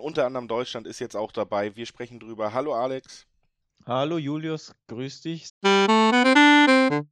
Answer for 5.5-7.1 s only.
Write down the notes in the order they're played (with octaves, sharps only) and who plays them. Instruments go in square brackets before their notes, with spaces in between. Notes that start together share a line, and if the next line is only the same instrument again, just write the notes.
[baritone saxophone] G3
A3
B3
C4
D4
C4
D3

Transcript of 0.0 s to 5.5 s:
Unter anderem Deutschland ist jetzt auch dabei. Wir sprechen drüber. Hallo Alex. Hallo Julius, grüß dich.